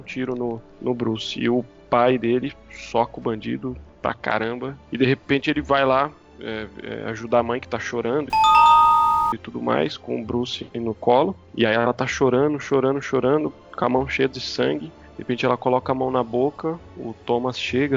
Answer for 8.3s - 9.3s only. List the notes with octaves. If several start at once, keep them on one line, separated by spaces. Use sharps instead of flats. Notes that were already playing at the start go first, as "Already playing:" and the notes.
A5
D#6
A#5
D#6